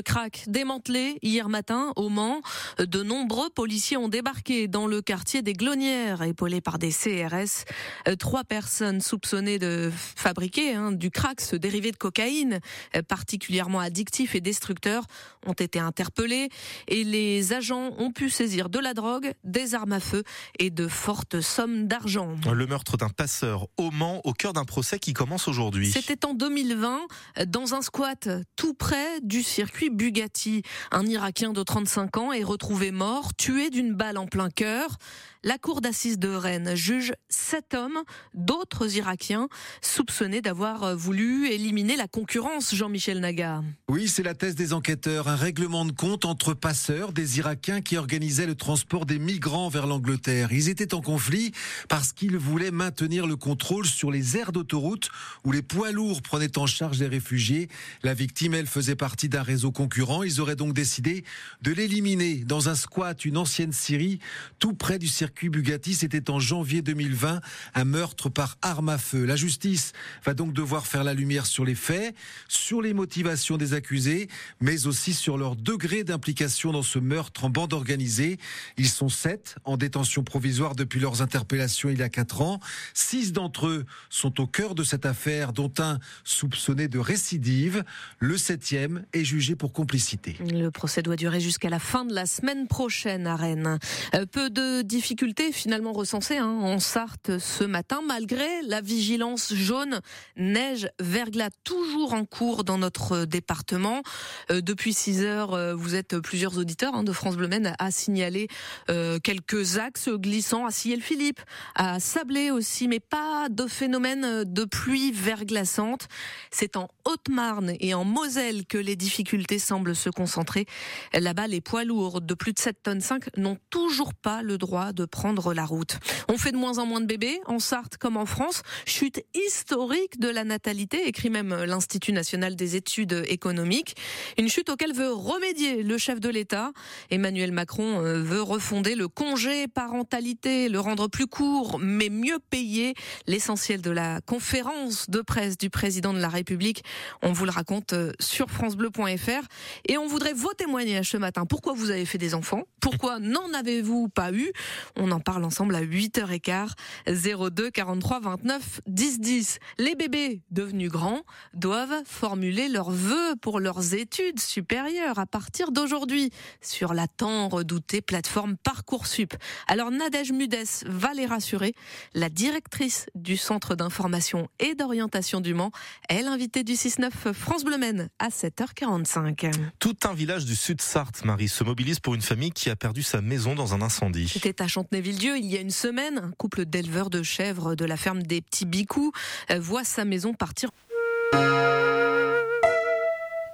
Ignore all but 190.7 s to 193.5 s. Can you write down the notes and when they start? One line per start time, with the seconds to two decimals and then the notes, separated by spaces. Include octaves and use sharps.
190.91 A#4
191.32 C#3
192.63 E5